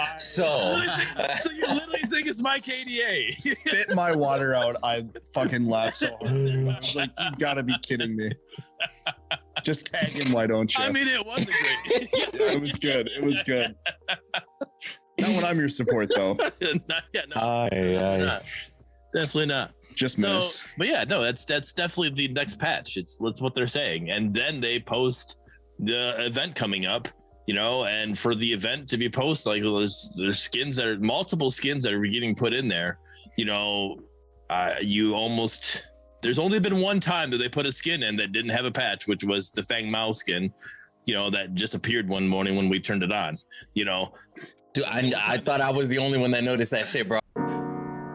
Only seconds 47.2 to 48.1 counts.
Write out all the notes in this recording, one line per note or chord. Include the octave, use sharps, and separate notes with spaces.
F2 D3 F#3 A#3